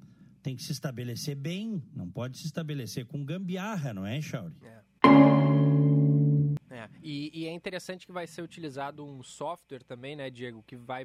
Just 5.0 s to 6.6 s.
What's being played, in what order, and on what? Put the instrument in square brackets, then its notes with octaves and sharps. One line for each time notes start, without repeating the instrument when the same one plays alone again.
[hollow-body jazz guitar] D2 C#4 C6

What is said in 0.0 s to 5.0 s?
tem que se estabelecer bem, não pode se estabelecer com gambiarra, não é, Chauri? É.